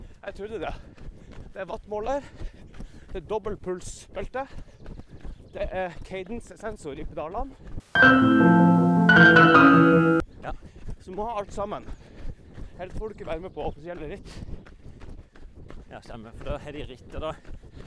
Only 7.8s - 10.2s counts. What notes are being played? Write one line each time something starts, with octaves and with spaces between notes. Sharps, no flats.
G6
C4 E6 F#6
A2
F3
C4
F3
A3
F#6
E3 F6 G6
E3 E6 F#6
C#4 D#6 F6
E3
E3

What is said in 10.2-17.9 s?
Ja. Så du må ha alt sammen. Ellers får du ikke være med på offisielle ritt. Ja, stemmer. For da har de rittet, da